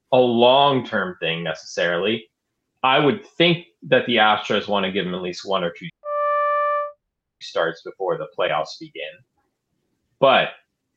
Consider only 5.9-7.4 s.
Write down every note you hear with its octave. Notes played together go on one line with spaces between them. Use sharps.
D5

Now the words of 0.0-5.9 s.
a long-term thing necessarily. I would think that the Astros want to give him at least one or two